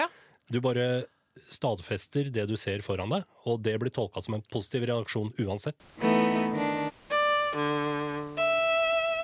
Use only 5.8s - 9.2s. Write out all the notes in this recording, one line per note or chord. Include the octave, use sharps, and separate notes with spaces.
E3 A3 B3 D#4
D#3 D4
D5
D3
E5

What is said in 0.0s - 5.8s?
Ja. Du bare stadfester det du ser foran deg, og det blir tolka som en positiv reaksjon uansett.